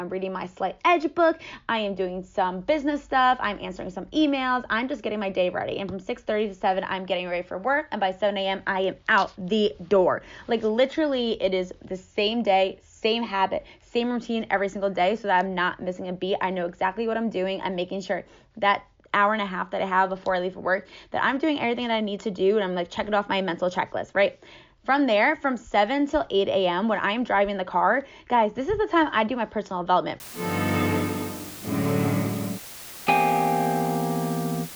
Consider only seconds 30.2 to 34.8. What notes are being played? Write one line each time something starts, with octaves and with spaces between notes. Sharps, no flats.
G2 D3 F3 B3 D#4 A4
F#2 A2 D3 F#3 G#3
E2 A#3 C4 G4 G#5